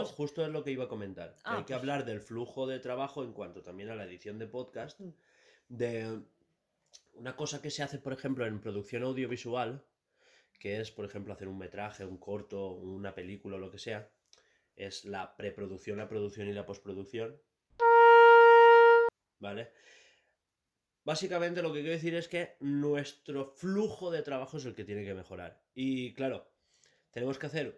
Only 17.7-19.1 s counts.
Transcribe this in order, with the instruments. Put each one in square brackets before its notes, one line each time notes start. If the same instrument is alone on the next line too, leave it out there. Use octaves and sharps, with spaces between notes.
[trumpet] A#4